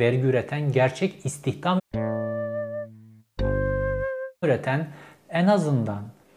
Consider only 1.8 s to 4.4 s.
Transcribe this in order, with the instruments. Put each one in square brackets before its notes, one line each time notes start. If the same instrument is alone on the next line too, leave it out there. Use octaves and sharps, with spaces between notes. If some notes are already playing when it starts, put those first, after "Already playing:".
[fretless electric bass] A2 [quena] D5
[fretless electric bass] G1 [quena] C5